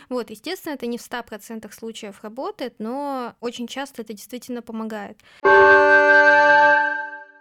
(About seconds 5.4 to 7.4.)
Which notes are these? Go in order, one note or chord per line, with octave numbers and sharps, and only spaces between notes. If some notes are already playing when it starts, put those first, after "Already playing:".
D4 G4 G6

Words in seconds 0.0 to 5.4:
Вот, естественно, это не в 100% случаев работает, но очень часто это действительно помогает.